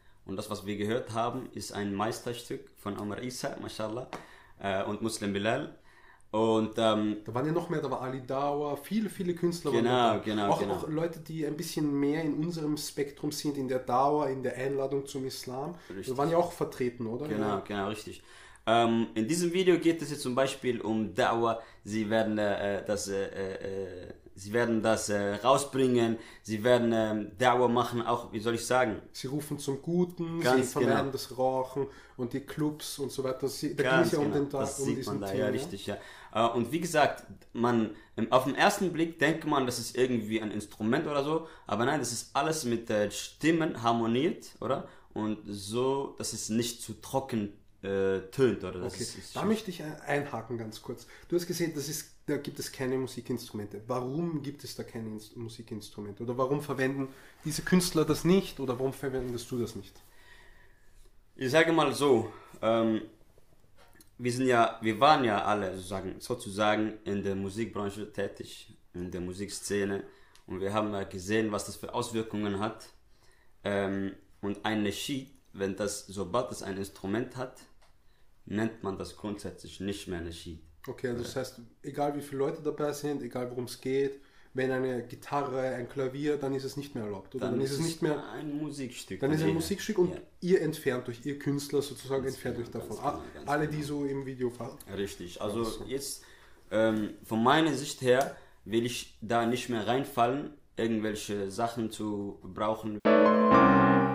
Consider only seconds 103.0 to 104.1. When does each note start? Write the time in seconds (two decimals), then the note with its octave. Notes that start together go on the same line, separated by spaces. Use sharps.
103.05 A3 D#4 B4 C#5 D5 E5
103.26 C6
103.51 C2 C4 C#4 A#4 D6